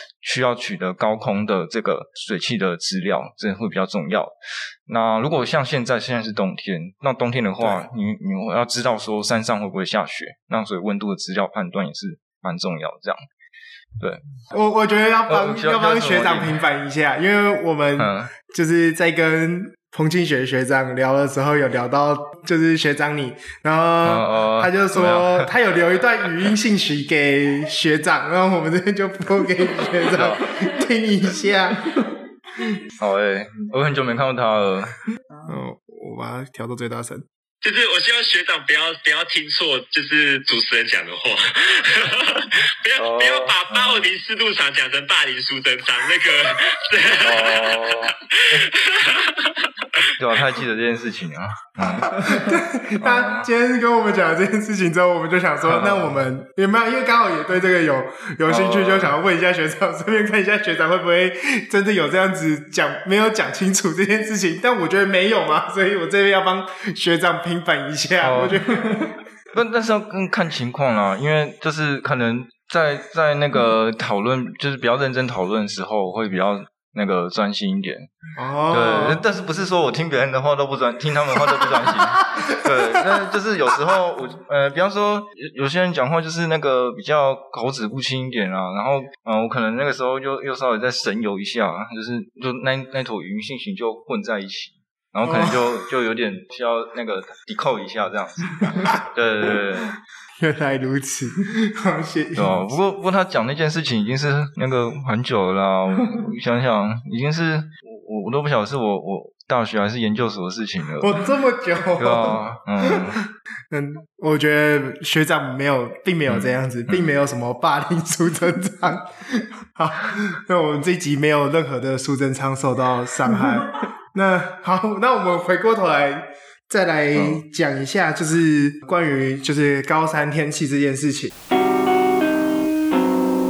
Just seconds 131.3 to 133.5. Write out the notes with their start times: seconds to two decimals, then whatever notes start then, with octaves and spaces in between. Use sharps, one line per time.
131.51 C3 D#3 G3 F#4
131.87 F#4
132.21 D#4
132.91 G2 F#3 C4